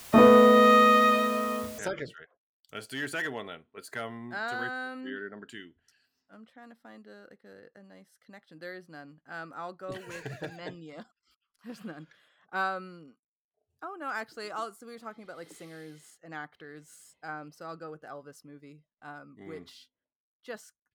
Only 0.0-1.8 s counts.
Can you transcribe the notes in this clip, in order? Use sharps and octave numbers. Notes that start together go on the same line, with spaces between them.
A3 B3 D#5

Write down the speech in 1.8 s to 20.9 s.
second. right. Let's do your second one then. Let's come to Um, for your number two. I'm trying to find a like a, a nice connection. There is none. Um, I'll go with menu. There's none. Um, oh no, actually, I'll. So we were talking about like singers and actors. Um, so I'll go with the Elvis movie. Um, Mm. which just